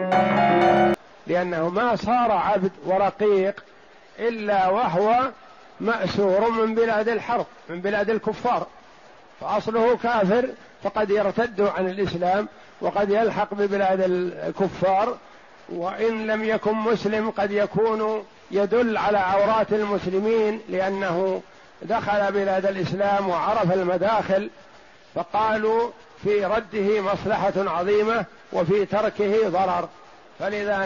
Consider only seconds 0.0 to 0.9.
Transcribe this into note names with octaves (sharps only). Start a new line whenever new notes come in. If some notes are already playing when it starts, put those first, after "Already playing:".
Already playing: F#3
C#2 D5 F#5
C#2
F5 G#5
F3
D5 F#5
C#2
F#5